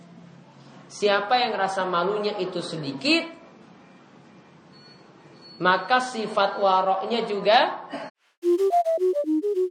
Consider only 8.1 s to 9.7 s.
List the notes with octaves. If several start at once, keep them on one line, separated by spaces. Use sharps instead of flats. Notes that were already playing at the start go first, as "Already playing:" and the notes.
F4
G4
F5
E5
F#4
D5
D#4
G#4
F#4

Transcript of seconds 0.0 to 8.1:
Siapa yang rasa malunya itu sedikit Maka sifat waroknya juga